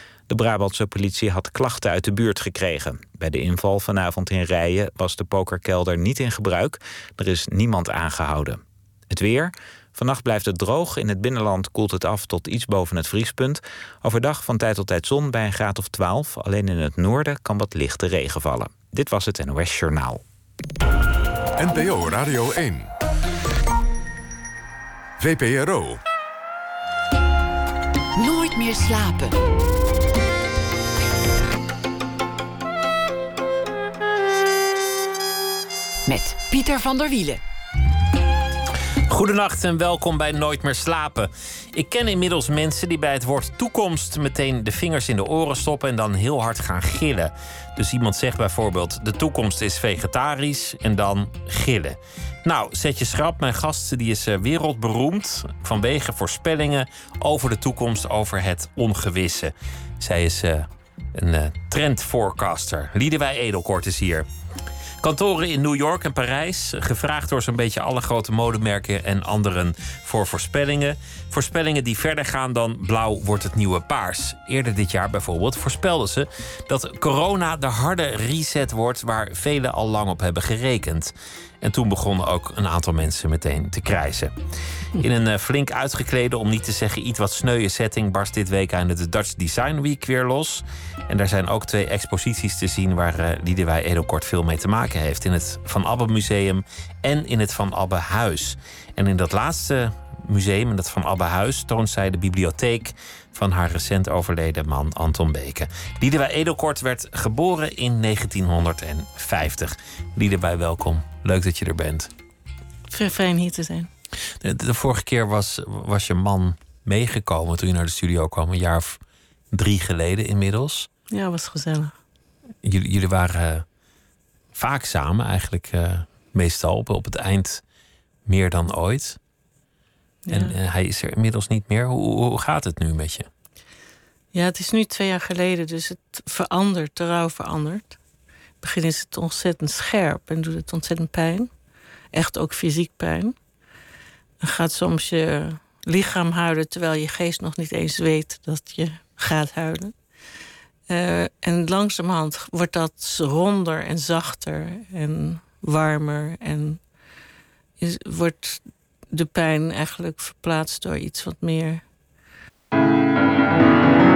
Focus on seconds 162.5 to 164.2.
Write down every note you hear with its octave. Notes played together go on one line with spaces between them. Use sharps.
A2 C#3
G2
G2
E3
B2 D3
C#3 E3
F#3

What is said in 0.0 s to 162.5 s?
De Brabantse politie had klachten uit de buurt gekregen. Bij de inval vanavond in Rijen was de pokerkelder niet in gebruik. Er is niemand aangehouden. Het weer. Vannacht blijft het droog. In het binnenland koelt het af tot iets boven het vriespunt. Overdag van tijd tot tijd zon bij een graad of 12. Alleen in het noorden kan wat lichte regen vallen. Dit was het NOS Journaal. NPO Radio 1. VPRO. Nooit meer slapen. Met Pieter van der Wielen. Goedenacht en welkom bij Nooit meer slapen. Ik ken inmiddels mensen die bij het woord toekomst meteen de vingers in de oren stoppen en dan heel hard gaan gillen. Dus iemand zegt bijvoorbeeld: de toekomst is vegetarisch en dan gillen. Nou, zet je schrap. Mijn gast die is eh, wereldberoemd vanwege voorspellingen over de toekomst, over het ongewisse. Zij is uh, een uh, trendforecaster. Liedewij Edelkort is hier. Kantoren in New York en Parijs, gevraagd door zo'n beetje alle grote modemerken en anderen voor voorspellingen. Voorspellingen die verder gaan dan blauw wordt het nieuwe paars. Eerder dit jaar bijvoorbeeld voorspelden ze dat corona de harde reset wordt waar velen al lang op hebben gerekend. En toen begonnen ook een aantal mensen meteen te krijsen. In een eh, flink uitgeklede, om niet te zeggen iets wat sneuwe setting, barst dit week aan de Dutch Design Week weer los. En daar zijn ook twee exposities te zien waar uh, Liedewij Edelkort veel mee te maken heeft. In het Van Abbe Museum en in het Van Abbe Huis. En in dat laatste museum, in dat Van Abbe Huis, toont zij de bibliotheek van haar recent overleden man Anton Beke. Liedewij Edelkort werd geboren in 1950. Liedewij, welkom. Leuk dat je er bent. Fijn hier te zijn. De, de, vorige keer was, was je man meegekomen toen je naar de studio kwam, een jaar of drie geleden inmiddels. Ja, was gezellig. Jullie, jullie waren vaak samen, eigenlijk uh, meestal op, op het eind meer dan ooit. Ja. En uh, hij is er inmiddels niet meer. Hoe, hoe gaat het nu met je? Ja, het is nu twee jaar geleden, dus het verandert, de rouw verandert. In het begin is het ontzettend scherp en doet het ontzettend pijn. Echt ook fysiek pijn. Dan gaat soms je lichaam huilen terwijl je geest nog niet eens weet dat je gaat huilen. Uh, en langzamerhand wordt dat ronder en zachter en warmer. En is, wordt de pijn eigenlijk verplaatst door iets wat meer